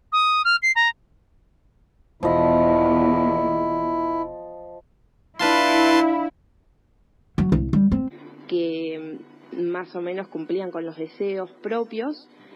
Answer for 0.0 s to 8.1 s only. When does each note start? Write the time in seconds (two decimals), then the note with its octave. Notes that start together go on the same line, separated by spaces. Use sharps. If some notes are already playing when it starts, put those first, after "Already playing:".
0.12 D#6
0.45 F6
0.62 C7
0.76 A#5
2.23 E1 E2 F3 E4 D#5
5.39 D4 E4 F4 B4 A5 C6
7.38 F#3
7.52 C2
7.73 G3
7.92 C4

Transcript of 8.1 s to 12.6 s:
que más o menos cumplían con los deseos propios